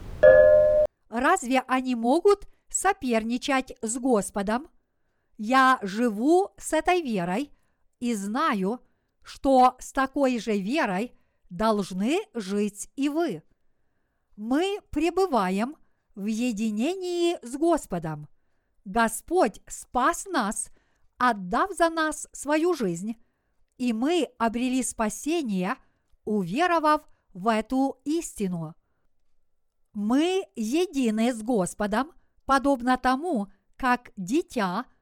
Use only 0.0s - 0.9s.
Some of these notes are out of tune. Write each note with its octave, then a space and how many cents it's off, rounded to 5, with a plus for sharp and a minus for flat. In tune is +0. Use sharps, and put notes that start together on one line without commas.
C5 +0 D#5 -45